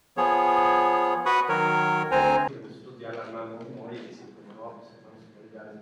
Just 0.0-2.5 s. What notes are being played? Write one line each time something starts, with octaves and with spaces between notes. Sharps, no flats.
F3 B3 G#4 C#5
F#4 B4 B5 C#6 D#6
D#3 F#3 A#4 C#5
D2 C4 C5 G#5 A#5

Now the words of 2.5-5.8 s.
que nosotros ya la armamos, ¿no? Y decir, como no, pues vamos a poner